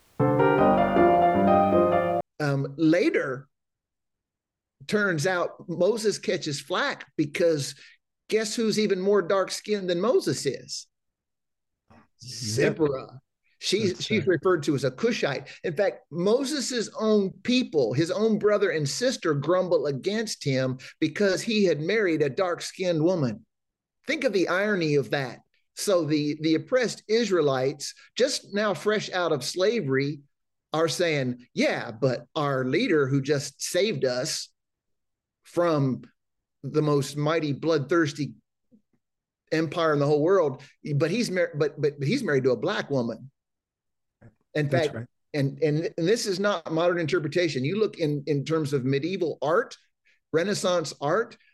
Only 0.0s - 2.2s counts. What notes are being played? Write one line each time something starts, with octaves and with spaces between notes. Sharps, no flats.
D3 A4 C5
G4 A#4
G1 D#5 G5
D5 F5
F3 D5 F5
D5 F5
G2
D#5 G5
F3 C5 D#5
D5 F5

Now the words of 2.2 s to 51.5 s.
Um, later, turns out Moses catches flack because Guess who's even more dark skinned than Moses is? Zipporah. She's That's she's right. referred to as a Cushite. In fact, Moses' own people, his own brother and sister, grumble against him because he had married a dark-skinned woman. Think of the irony of that. So the the oppressed Israelites, just now fresh out of slavery, are saying, "Yeah, but our leader who just saved us from the most mighty, bloodthirsty empire in the whole world. But he's married, but but he's married to a black woman. In That's fact, right. and, and and this is not modern interpretation. You look in in terms of medieval art, Renaissance art.